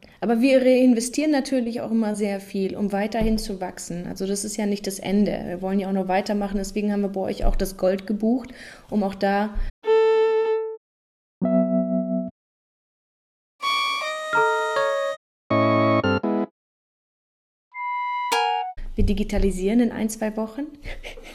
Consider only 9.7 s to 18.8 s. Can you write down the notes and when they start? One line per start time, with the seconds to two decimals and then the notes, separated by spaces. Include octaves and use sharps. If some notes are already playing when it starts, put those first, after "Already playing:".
9.85 A4
11.42 F#3 B3 E5
13.63 C#6 D6
14.04 D#5
14.33 A4 A#5 F6
14.76 C#5
15.51 A2 C#4 E4 D#5 C#6
16.04 G2 C4 A4 F6
16.23 G#3 B3 E4
17.75 B5 C7
18.32 A#4 F#5 G#5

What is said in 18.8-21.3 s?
wir digitalisieren in ein, zwei Wochen.